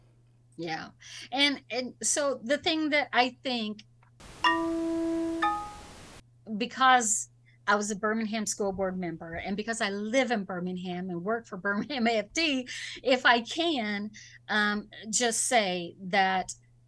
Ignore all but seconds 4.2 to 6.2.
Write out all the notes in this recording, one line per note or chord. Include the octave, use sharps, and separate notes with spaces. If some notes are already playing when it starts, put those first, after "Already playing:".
E4 B5 D6 A#6
G#5 D#6 A6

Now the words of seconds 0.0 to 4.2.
Yeah. And and so the thing that I think